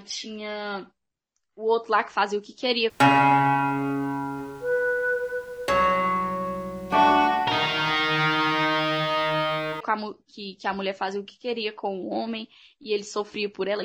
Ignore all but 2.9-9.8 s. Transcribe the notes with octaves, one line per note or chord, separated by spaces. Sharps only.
C#3
B4
C2 F#3
A3 D4 F#4
D#4 A#4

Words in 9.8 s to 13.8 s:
com a, que, que a mulher fazia o que queria com o homem e ele sofria por ela.